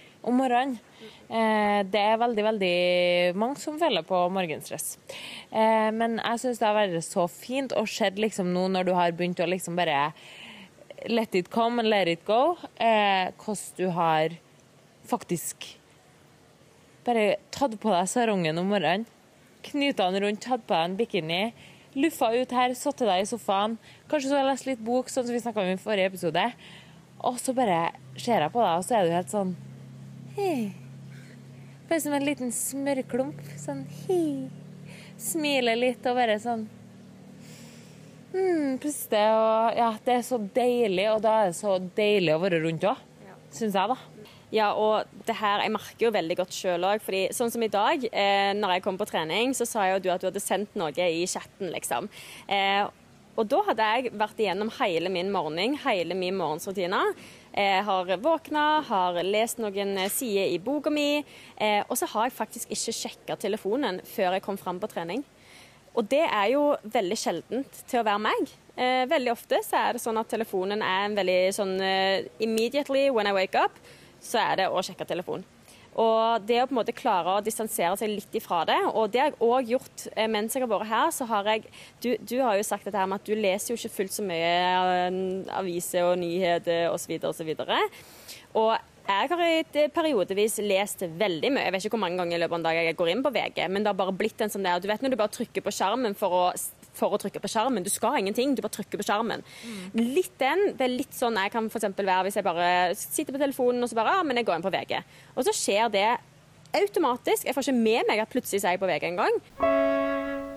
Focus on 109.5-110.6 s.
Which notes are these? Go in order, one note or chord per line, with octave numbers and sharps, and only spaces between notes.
C#4 E5 C#6